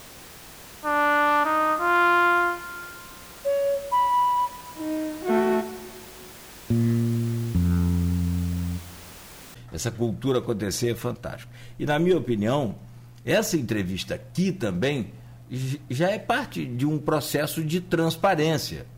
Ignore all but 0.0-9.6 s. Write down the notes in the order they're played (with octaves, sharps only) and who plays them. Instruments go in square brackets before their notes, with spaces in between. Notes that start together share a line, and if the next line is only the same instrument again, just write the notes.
[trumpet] D4
D#4
F4
[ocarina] C#5
B5
[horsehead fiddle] D#4
A3 F#4
[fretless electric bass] A#2
F2